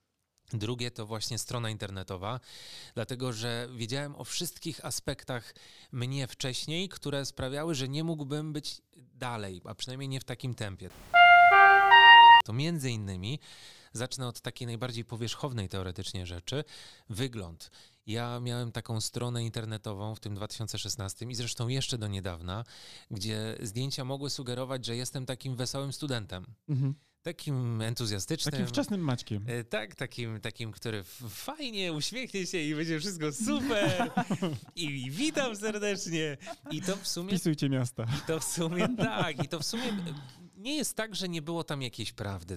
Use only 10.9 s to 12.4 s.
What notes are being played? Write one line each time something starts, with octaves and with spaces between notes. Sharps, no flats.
F5
G4
A#5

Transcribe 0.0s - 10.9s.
Drugie to właśnie strona internetowa, dlatego że wiedziałem o wszystkich aspektach mnie wcześniej, które sprawiały, że nie mógłbym być dalej, a przynajmniej nie w takim tempie.